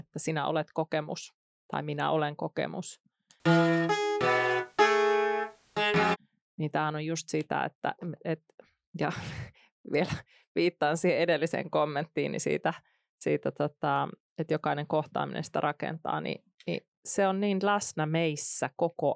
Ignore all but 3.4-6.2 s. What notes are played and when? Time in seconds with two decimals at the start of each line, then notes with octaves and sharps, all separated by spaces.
3.45 E3
3.89 G#4
4.21 B2 B3
4.79 A3 G#4
5.76 G#3
5.94 F2 G#3 G4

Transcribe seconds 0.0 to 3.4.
että sinä olet kokemus tai minä olen kokemus,